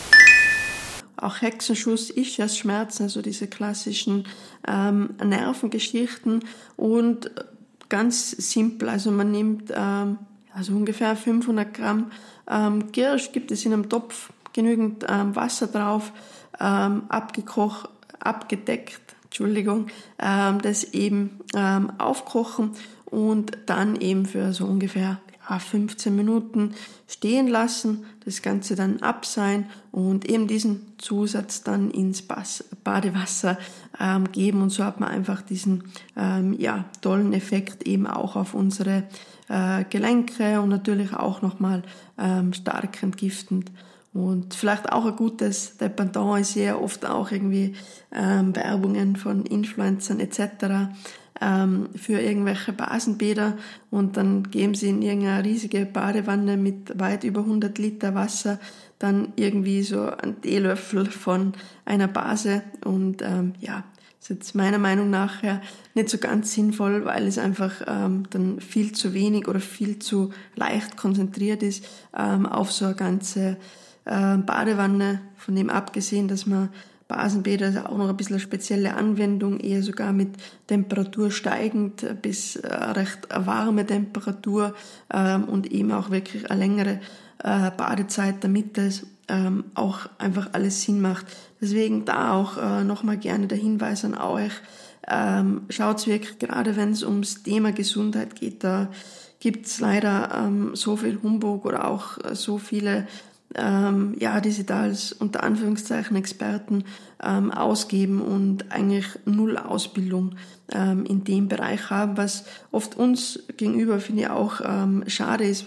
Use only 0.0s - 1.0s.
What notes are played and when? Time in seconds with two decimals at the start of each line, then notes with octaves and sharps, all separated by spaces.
0.13 A6
0.20 B6
0.27 D#7